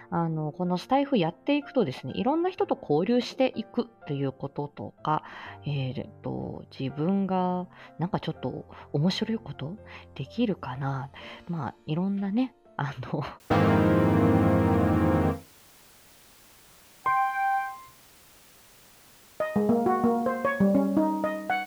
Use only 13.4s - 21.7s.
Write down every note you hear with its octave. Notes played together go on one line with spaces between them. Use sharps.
F2 G#2 D#3 E3 A#3 C4
G5 C6
D#5
G#3
A#3
F#4
A#3
C5
C#5
G3
C#4
D#4
D#5
F#5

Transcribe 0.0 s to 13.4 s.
あの、このスタイフやっていくとですね、いろんな人と交流していくということとか、えーっと、自分がなんかちょっと面白いことできるかな。まあ、いろんなね、あの、